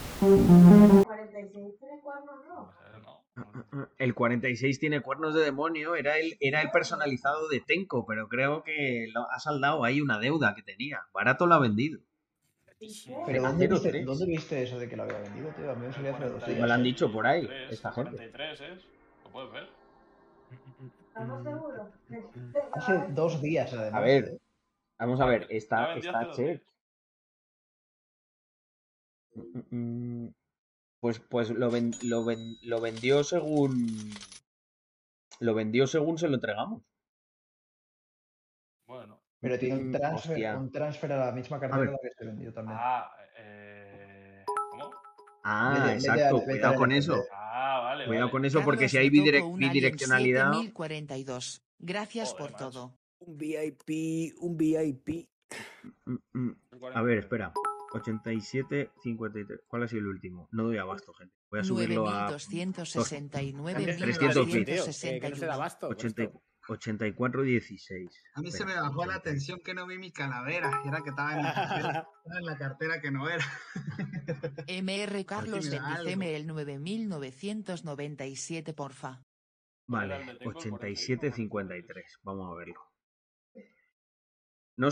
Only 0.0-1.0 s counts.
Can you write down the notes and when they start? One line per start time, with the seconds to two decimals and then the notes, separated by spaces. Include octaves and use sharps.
0.22 G3
0.37 A#1
0.49 F3
0.70 G#3
0.89 G3